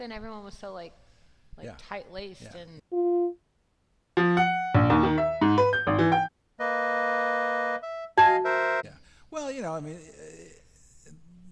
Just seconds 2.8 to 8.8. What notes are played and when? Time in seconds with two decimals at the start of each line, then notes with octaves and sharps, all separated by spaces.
2.93 F4
4.17 F3
4.37 F#5
4.75 A#1
4.90 D#2
5.03 D#3
5.18 E5
5.41 G#2
5.58 B4
5.73 G6
5.87 G#1
5.99 E3
6.12 G5
6.60 A#3 B4 D#5
7.83 E5
8.18 F#4 D#5 F5 G#5 A5 G#6
8.45 A#4 C5 E5